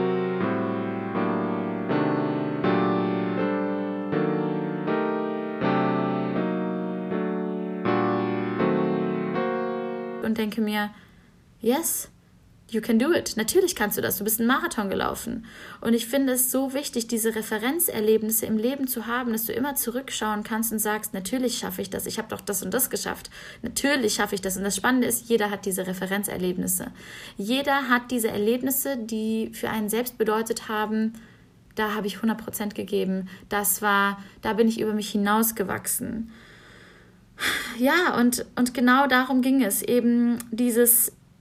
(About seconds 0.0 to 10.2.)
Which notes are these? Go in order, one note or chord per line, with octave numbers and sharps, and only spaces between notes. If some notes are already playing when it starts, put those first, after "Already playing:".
Already playing: C3 F#3 C4 F#4 A#4
A2 G3 C4 F#4
A2 F#3 A#3 D4 G4
C3 D#3 A3 D4 F#4
A#2 F#3 A3 D4 G4
G3 D4 A4 C5
D#3 F#3 A#3 D4 A4
A3 D#4 G4 A#4
C3 F#3 A3 D4 G4
F#3 A#3 D#4
F#3 A3 D4
A#2 G3 D4 F#4
D#3 F#3 A3 C4 F#4
A#3 F#4 C5